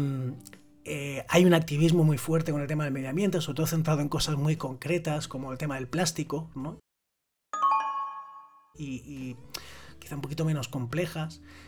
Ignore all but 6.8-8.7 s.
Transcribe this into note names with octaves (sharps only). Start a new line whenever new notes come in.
D#6
C#6
A5
C6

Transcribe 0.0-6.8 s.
Eh, hay un activismo muy fuerte con el tema del medio ambiente, sobre todo centrado en cosas muy concretas, como el tema del plástico, ¿no?